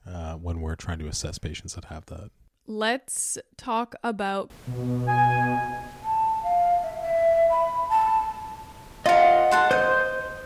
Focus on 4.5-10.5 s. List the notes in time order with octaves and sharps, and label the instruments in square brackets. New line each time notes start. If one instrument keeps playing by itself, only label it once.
[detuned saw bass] B2
[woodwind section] G#5
[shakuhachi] A5
F5
E5
E5
B5
A5
[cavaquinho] F4 A#4 [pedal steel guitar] D#5 F#5
[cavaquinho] A4 F#5 C6
[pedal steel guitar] C5 G6 [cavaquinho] D#5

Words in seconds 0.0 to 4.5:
uh, when we're trying to assess patients that have that. Let's talk about